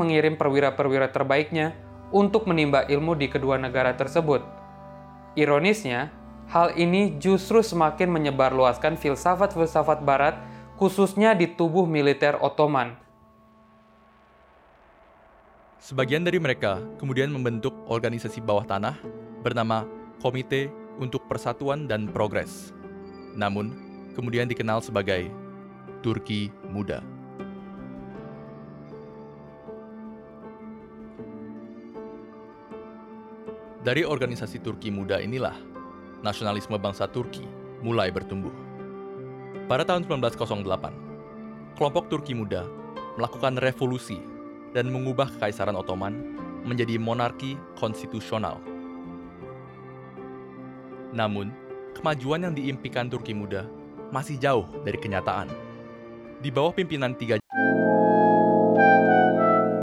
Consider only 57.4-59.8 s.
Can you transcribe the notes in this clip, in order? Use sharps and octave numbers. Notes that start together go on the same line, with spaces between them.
A#2 F3 A3 C4 D#4 G5
G#5
G5
F#5
E5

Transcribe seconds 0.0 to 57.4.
mengirim perwira-perwira terbaiknya untuk menimba ilmu di kedua negara tersebut. Ironisnya, hal ini justru semakin menyebarluaskan filsafat-filsafat barat khususnya di tubuh militer Ottoman. Sebagian dari mereka kemudian membentuk organisasi bawah tanah bernama Komite untuk Persatuan dan Progres. Namun, kemudian dikenal sebagai Turki Muda. Dari organisasi Turki Muda inilah, nasionalisme bangsa Turki mulai bertumbuh. Pada tahun 1908, kelompok Turki Muda melakukan revolusi dan mengubah Kekaisaran Ottoman menjadi monarki konstitusional. Namun, kemajuan yang diimpikan Turki Muda masih jauh dari kenyataan. Di bawah pimpinan tiga